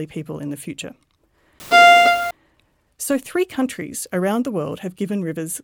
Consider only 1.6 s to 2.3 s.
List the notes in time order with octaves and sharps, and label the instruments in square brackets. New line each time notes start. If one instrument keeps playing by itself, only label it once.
[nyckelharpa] F5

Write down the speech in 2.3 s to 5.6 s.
So, three countries around the world have given rivers